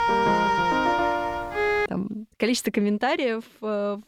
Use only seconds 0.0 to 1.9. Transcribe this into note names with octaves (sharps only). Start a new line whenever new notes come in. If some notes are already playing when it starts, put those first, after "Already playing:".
Already playing: A#4
G3 A#3
F3 G#3
G3
F3
C4 D#4
D4 F4
D4 F4
G#4